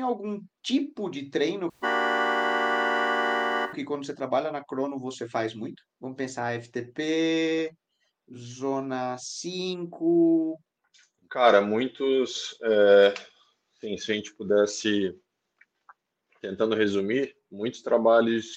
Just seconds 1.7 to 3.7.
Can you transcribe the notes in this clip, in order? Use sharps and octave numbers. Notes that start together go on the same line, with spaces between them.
A#3 D4 F#4 G4 B5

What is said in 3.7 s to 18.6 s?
que quando você trabalha na crono você faz muito? Vamos pensar FTP, zona 5. Cara, muitos. É, sim, se a gente pudesse. Tentando resumir, muitos trabalhos